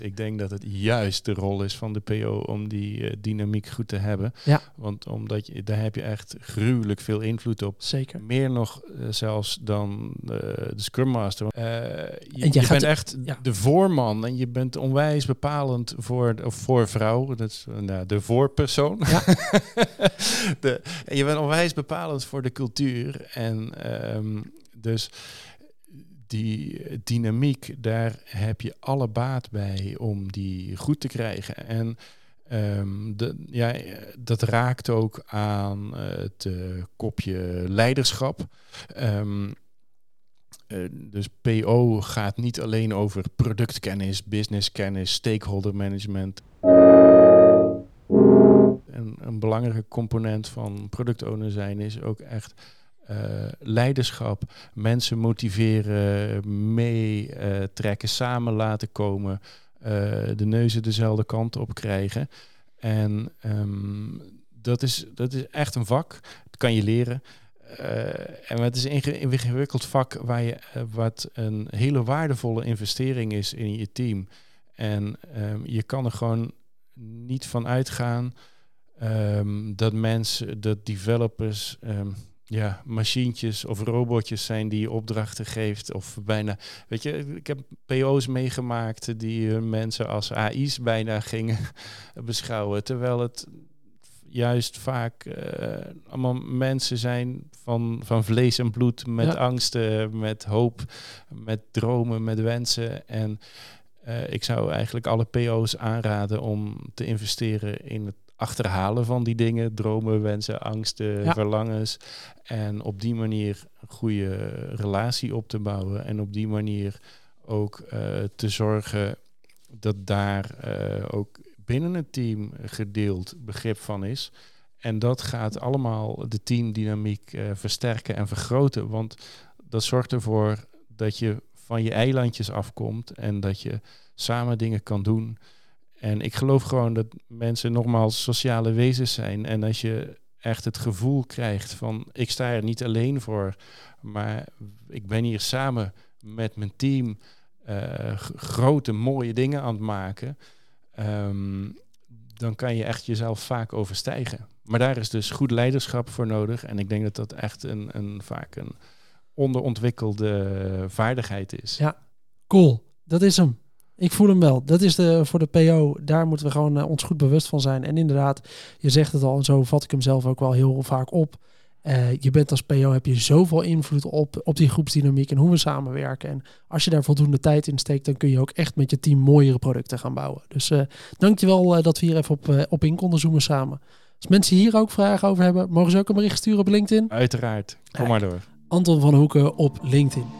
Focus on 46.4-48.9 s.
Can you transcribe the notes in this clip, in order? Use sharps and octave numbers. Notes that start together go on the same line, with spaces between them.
F#2 A2 C#4 D#5
F#2 C3 G#3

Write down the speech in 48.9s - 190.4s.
En een belangrijke component van product owner zijn is ook echt leiderschap. Mensen motiveren, meetrekken, samen laten komen. de neuzen dezelfde kant op krijgen. En ehm, dat, is, dat is echt een vak. Dat kan je leren. Eh, en het is een inge- ingewikkeld vak waar je, eh, wat een hele waardevolle investering is in je team. En ehm, je kan er gewoon niet van uitgaan ehm, dat mensen, dat developers, ehm, ja, machientjes of robotjes zijn die je opdrachten geeft. Of bijna, weet je, ik heb PO's meegemaakt die eh, mensen als AI's bijna gingen beschouwen. Terwijl het juist vaak eh, allemaal mensen zijn van, van vlees en bloed, met Ja. angsten, met hoop, met dromen, met wensen. En eh, ik zou eigenlijk alle PO's aanraden om te investeren in het achterhalen van die dingen, dromen, wensen, angsten, Ja. verlangens. En op die manier een goede relatie op te bouwen. En op die manier ook eh, te zorgen dat daar eh, ook binnen het team gedeeld begrip van is. En dat gaat allemaal de teamdynamiek eh, versterken en vergroten. Want dat zorgt ervoor dat je van je eilandjes afkomt en dat je samen dingen kan doen. En ik geloof gewoon dat mensen nogmaals sociale wezens zijn. En als je echt het gevoel krijgt van ik sta er niet alleen voor, maar ik ben hier samen met mijn team eh, grote mooie dingen aan het maken. Ehm, dan kan je echt jezelf vaak overstijgen. Maar daar is dus goed leiderschap voor nodig. En ik denk dat dat echt een, een vaak een onderontwikkelde vaardigheid is. Ja. Cool, dat is hem. Ik voel hem wel. Dat is de, voor de PO. Daar moeten we gewoon eh, ons goed bewust van zijn. En inderdaad, je zegt het al en zo vat ik hem zelf ook wel heel vaak op. Eh, je bent als PO, heb je zoveel invloed op, op die groepsdynamiek en hoe we samenwerken. En als je daar voldoende tijd in steekt, dan kun je ook echt met je team mooiere producten gaan bouwen. Dus eh dankjewel uh, dat we hier even op, op in konden zoomen samen. Als mensen hier ook vragen over hebben, mogen ze ook een bericht sturen op LinkedIn? Uiteraard. Kom maar door. Anton van Hoeken op LinkedIn.